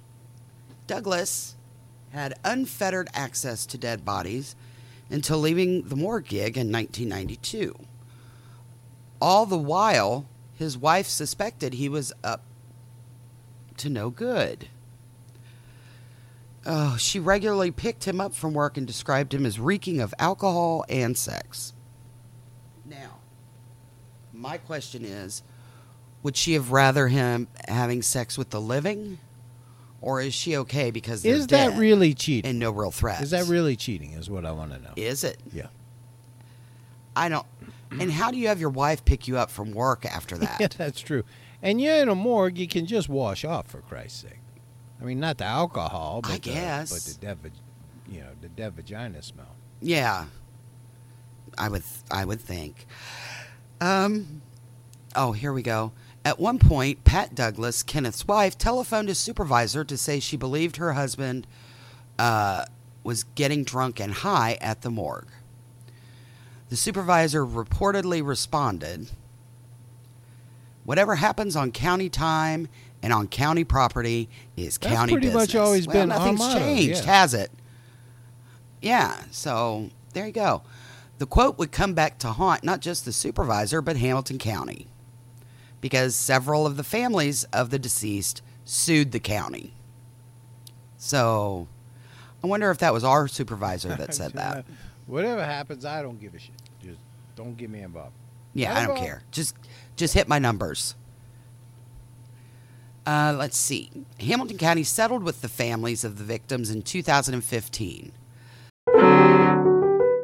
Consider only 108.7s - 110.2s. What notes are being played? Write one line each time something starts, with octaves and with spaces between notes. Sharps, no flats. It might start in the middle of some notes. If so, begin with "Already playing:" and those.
B4
D3 F#3 C4 A4
G4
F#4
F#4
G4
B4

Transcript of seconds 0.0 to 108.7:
Douglas had unfettered access to dead bodies until leaving the morgue gig in 1992. All the while, his wife suspected he was up to no good. Oh, she regularly picked him up from work and described him as reeking of alcohol and sex. Now, my question is would she have rather him having sex with the living? Or is she okay because Is that really cheating? and no real threats? Is that really cheating? Is what I want to know. Is it? Yeah. I don't. And how do you have your wife pick you up from work after that? Yeah, that's true. And you're in a morgue, you can just wash off for Christ's sake. I mean, not the alcohol, but I the, guess. but the dead, you know, the dead vagina smell. Yeah, I would. I would think. Um. Oh, here we go. At one point, Pat Douglas, Kenneth's wife, telephoned his supervisor to say she believed her husband uh, was getting drunk and high at the morgue. The supervisor reportedly responded Whatever happens on county time and on county property is That's county pretty business. much always well, been our nothing's motto, changed, yeah. has it? Yeah, so there you go. The quote would come back to haunt not just the supervisor, but Hamilton County, because several of the families of the deceased sued the county. So I wonder if that was our supervisor that said that. Whatever happens, I don't give a shit. Don't get me involved. Yeah, Not I don't care. Just just hit my numbers. Uh, let's see. Hamilton County settled with the families of the victims in 2015.